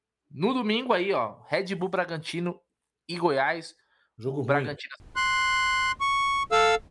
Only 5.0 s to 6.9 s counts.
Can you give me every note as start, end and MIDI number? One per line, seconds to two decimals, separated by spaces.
5.16 5.92 84
5.16 5.92 90
6.01 6.43 85
6.52 6.75 69
6.52 6.75 77
6.52 6.75 88